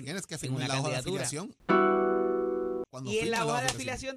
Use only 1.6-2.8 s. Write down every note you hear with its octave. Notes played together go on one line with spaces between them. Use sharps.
G3 B3 E4 F#4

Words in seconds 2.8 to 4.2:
Cuando Y en la hoja de afiliación.